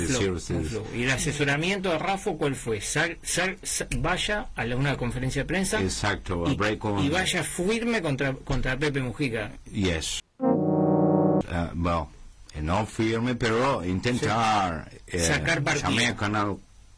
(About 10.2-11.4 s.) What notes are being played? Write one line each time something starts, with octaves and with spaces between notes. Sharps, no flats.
G2 D#3 F#3 A#3 C4